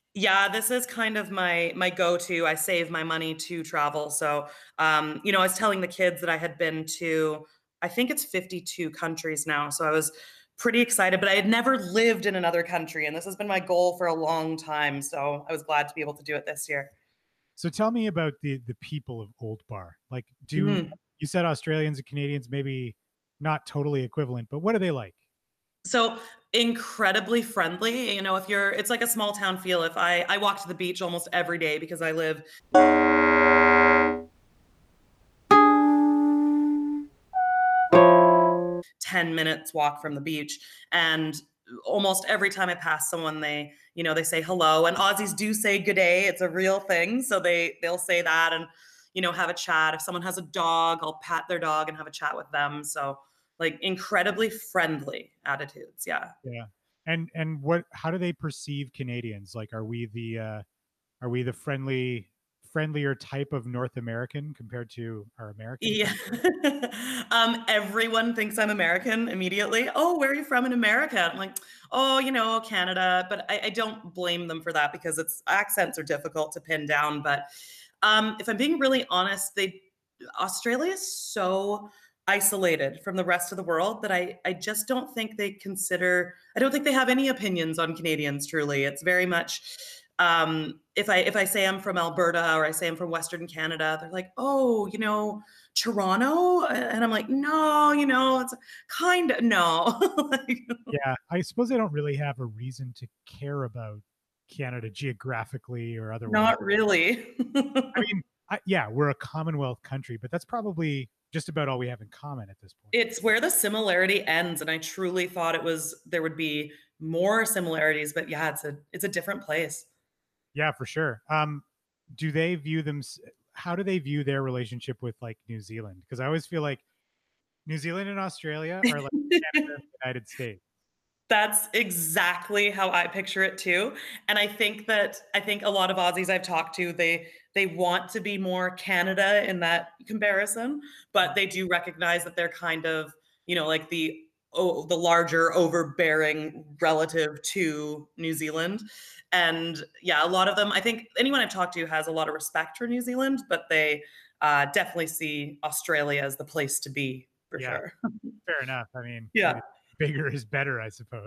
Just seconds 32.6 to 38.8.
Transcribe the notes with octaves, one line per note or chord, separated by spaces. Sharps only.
E2 D#4 C#5 F#5
D4 G#4
F#5
F3 E4 C#5